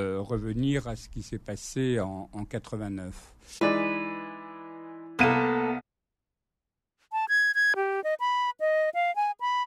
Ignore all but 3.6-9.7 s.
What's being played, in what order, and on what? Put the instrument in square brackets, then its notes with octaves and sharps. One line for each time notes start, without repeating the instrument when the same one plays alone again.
[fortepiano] E3 D5 [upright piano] G#3 D#4 [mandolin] B4
[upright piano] C2 F5 D#7 [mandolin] A#3 A4 [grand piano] B3
[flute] A5
G#6
G#6
G4
D#5
B5
D#5
F5
G#5
B5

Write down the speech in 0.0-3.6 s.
revenir à ce qui s'est passé en, en 89